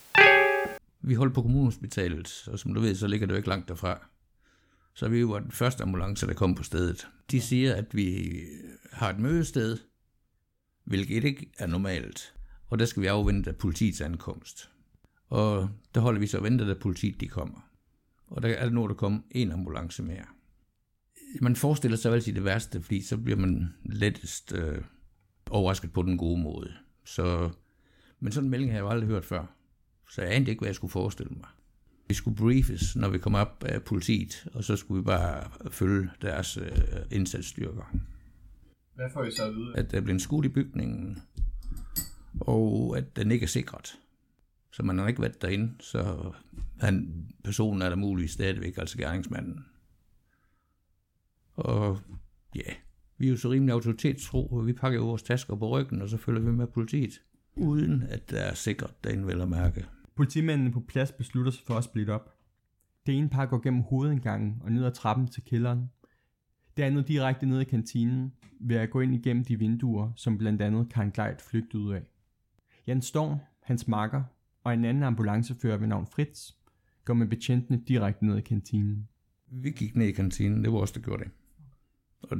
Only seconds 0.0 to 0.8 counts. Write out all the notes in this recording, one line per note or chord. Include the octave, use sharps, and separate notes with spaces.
G4 G#4 C#5 G#5 A5